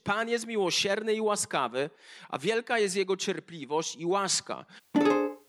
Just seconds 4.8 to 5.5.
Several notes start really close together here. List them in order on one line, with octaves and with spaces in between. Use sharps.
D4 A4 G#4 C5